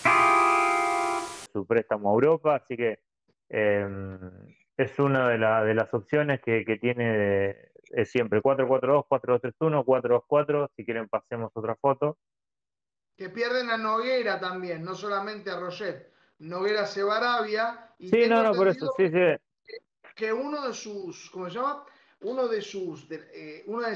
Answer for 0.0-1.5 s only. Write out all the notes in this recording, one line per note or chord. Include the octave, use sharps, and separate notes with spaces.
E4 F4 G4 G#4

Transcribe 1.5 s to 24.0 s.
su préstamo a Europa, así que es una de, de, las opciones que, que tiene es siempre 4-4-2, 4-2-3-1, 4-2-4, si quieren pasemos otra foto. Que pierden a Noguera también, no solamente a Roget. Noguera se va a Arabia. Y sí, no, no, por eso, sí, sí. Que, uno de sus, ¿cómo se llama? Uno de sus, eh, una de